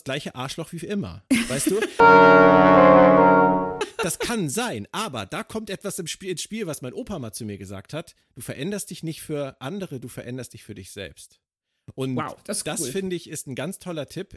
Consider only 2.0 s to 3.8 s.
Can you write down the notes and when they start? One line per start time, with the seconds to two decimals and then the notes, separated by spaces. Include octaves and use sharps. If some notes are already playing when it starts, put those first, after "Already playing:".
Already playing: F#2 D3 F#3 A#4
2.75 C5
3.17 A#4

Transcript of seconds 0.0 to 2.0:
gleiche Arschloch wie immer. Weißt du?